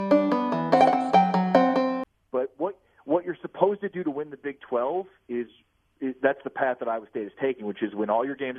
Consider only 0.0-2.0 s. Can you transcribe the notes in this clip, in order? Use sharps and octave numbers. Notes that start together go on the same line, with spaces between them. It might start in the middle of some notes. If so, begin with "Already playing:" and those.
Already playing: G3
D4
B3
E3
C4 F#5
G5
F#5
C4
F#3 G5
F#3
C4 F#5
C4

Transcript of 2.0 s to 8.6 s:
But what what you're supposed to do to win the Big 12 is, is that's the path that Iowa State is taking, which is win all your games